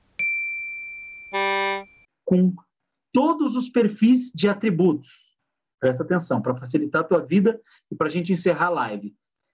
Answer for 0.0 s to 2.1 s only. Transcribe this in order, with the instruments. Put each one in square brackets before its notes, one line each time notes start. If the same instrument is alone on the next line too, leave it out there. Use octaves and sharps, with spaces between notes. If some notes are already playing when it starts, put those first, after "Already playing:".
[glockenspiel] D7
[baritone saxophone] G3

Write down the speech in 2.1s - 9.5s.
com todos os perfis de atributos. Presta atenção, para facilitar a tua vida e para a gente encerrar a live.